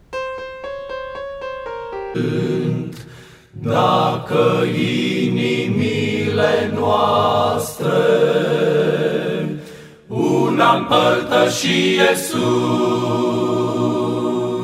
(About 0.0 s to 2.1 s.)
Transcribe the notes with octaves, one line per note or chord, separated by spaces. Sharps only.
C5
C5
C#5
C5
C#5
C5
A#4
G4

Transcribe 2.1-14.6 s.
dacă inimile noastre una împărtășie sunt,